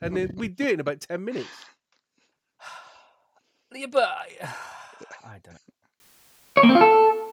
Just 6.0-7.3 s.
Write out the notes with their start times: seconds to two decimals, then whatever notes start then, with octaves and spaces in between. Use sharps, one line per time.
6.57 C#5
6.63 A#3
6.69 C4
6.75 F4
6.81 A4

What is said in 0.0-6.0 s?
And then we do it in about 10 minutes. But I, I don't know.